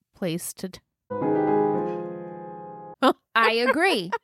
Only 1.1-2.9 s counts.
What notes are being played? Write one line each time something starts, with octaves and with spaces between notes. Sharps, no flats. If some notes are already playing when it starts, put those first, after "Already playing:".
Already playing: G#2 G#3 B4
D#3 G#4
G4
G#3 G#4
F3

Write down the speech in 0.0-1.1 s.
place to.